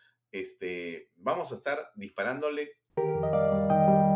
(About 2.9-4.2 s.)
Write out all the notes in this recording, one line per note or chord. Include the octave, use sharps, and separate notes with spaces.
D#3 G4 A#4
F2
D#5
G3 D5 F5
G3
D#3 D#5 G5
G3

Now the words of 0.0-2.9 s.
este, vamos a estar disparándole